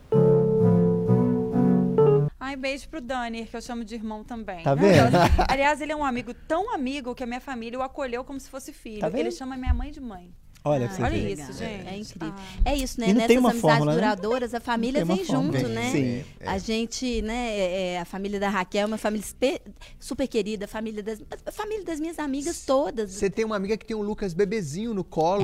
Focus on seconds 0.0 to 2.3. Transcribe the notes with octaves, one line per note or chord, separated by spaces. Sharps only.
C#3 F3 G#3 A4
A2 F3 B3
B2 F#3 B3
C#3 F#3 B3
D3 A4
G#4